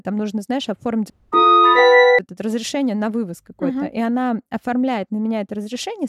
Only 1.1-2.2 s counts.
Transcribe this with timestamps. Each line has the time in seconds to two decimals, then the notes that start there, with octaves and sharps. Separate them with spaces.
1.33 F4 A4 A#5 D#6
1.64 B5 A6 C#7
1.75 B4 F#5 G5 B6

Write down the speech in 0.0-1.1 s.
там нужно, знаешь, оформить